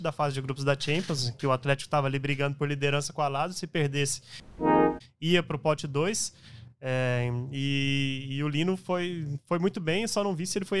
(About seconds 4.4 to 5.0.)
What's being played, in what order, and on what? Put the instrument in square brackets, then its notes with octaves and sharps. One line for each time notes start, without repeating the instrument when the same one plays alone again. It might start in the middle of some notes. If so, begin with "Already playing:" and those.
[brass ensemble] F2 D#3 A#3 D#4 G#4